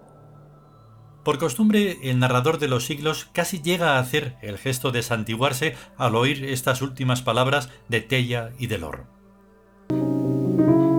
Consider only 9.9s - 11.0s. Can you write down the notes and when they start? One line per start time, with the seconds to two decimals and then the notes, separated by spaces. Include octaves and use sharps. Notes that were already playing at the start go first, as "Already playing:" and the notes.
Already playing: C3 F#3 D#4
10.01 C#4
10.24 C3
10.45 F#3
10.58 D#4
10.66 C#3 E4